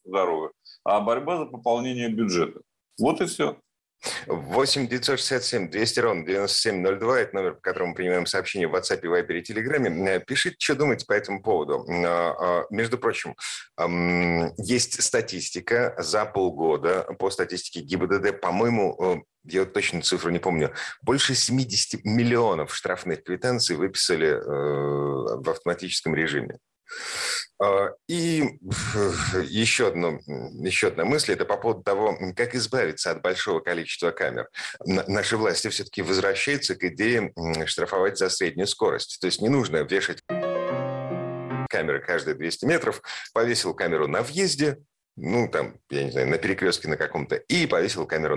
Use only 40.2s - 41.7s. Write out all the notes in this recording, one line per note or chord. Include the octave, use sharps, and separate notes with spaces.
F3 D#5
C#5
C5
C3 C#5
F3
C3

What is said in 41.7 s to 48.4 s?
камеры каждые 200 метров, повесил камеру на въезде, ну, там, я не знаю, на перекрестке на каком-то, и повесил камеру